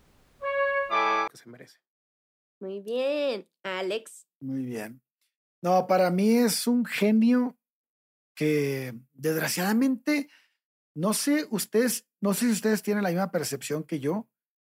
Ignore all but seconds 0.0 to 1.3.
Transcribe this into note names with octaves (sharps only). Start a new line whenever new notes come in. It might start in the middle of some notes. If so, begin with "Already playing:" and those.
C#5
G#3 E4 G4 A4 G#5 D6